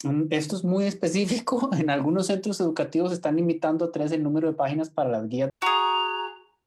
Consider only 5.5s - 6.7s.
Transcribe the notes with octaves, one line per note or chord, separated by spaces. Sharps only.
F#4 G#4 A#5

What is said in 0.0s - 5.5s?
esto es muy específico. En algunos centros educativos están limitando a tres el número de páginas para las guías